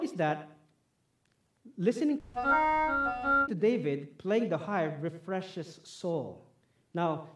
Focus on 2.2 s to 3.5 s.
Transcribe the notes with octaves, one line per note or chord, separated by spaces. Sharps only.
B3
C#4
D#4
C#4
B3
C#4